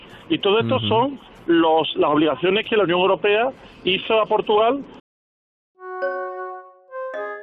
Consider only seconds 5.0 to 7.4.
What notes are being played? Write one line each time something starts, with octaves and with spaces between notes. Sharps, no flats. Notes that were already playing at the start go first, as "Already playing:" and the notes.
F#4
C#5
C5
G#4 D#5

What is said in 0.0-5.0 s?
Y todo esto son los, las obligaciones que la Unión Europea hizo a Portugal